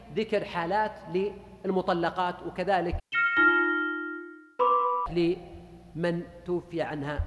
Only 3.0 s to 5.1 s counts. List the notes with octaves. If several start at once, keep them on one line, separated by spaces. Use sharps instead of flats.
F6 A#6 C#7 E7 G7
D#4 F4 F6 A#6 G7
B4 B5 C6 D6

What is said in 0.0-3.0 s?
ذكر حالات للمطلقات وكذلك